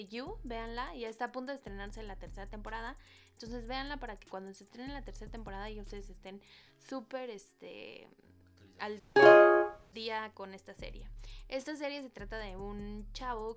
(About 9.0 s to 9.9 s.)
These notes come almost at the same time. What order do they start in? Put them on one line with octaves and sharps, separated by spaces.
G#4 C#5 F4 D#5